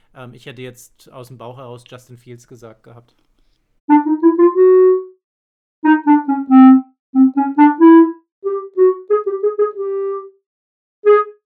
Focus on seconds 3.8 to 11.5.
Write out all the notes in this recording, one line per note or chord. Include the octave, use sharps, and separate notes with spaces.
D4
D#4
E4
F4
F#4
D#4
D4
C#4
C4
C4
C#4
D4
E4
G4
F#4
G#4
G4
G#4
G#4
G4
G#4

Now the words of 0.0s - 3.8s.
Ähm, ich hätte jetzt aus dem Bauch heraus Justin Fields gesagt gehabt.